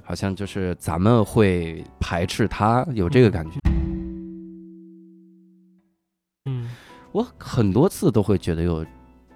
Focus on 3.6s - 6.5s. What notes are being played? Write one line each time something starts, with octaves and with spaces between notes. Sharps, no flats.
F#3 E4